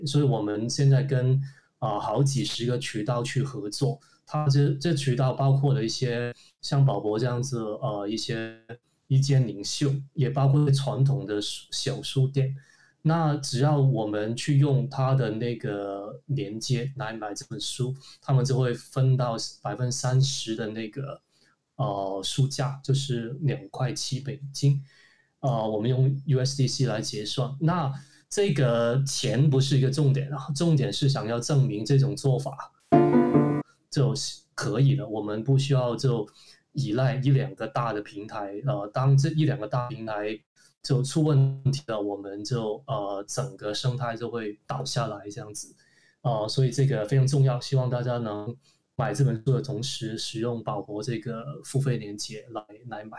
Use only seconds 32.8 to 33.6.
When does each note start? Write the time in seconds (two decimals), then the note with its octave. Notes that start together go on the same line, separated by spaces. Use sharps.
32.92 D3 F4
33.13 B3
33.34 D3